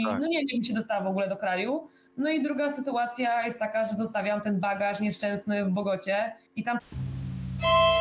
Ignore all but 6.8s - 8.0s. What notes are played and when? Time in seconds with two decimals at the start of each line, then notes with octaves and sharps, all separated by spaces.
6.92 C2 F#2
7.60 E5 C6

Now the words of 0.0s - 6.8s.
No, tak. no nie wiem, się dostała w ogóle do kraju. No i druga sytuacja jest taka, że zostawiam ten bagaż nieszczęsny w Bogocie i tam